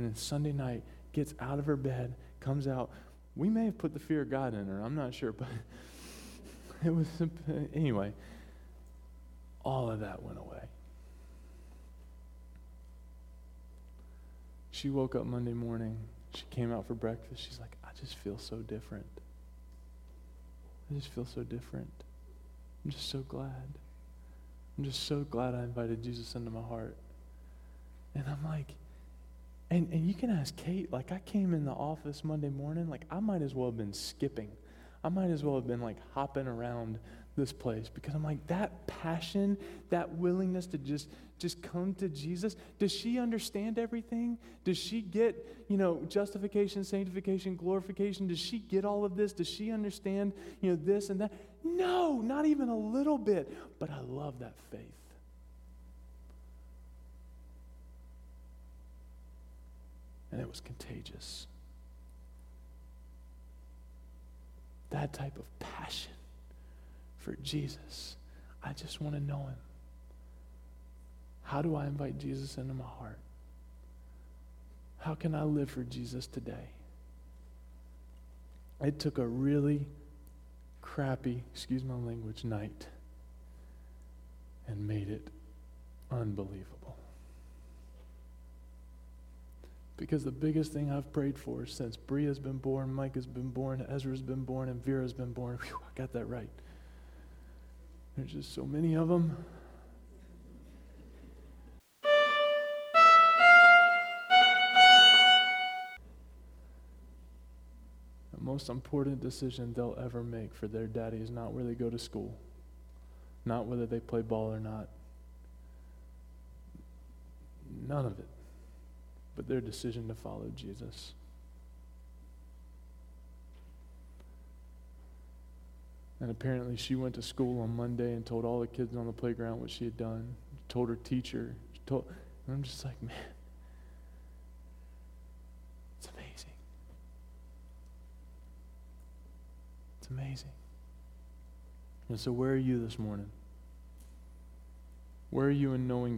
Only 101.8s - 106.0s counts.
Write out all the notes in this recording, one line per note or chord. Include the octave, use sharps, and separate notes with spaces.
D5
E5
F5
F#5
F#5